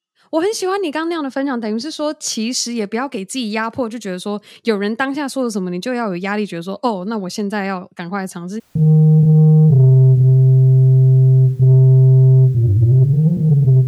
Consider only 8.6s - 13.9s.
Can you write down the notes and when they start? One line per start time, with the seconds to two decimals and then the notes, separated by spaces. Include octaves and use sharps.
8.75 D#3
9.23 D#3
9.70 C3
10.17 C3
11.59 C3
12.55 A#2
12.66 G2
12.77 A#2
12.89 C3
13.01 C#3
13.13 D#3
13.25 F3
13.37 D#3
13.49 C#3
13.64 C3